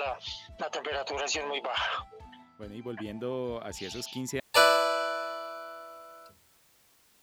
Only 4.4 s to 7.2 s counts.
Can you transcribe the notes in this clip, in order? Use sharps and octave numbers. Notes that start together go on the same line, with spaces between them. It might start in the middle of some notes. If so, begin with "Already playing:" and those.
E4 B4 D5 A5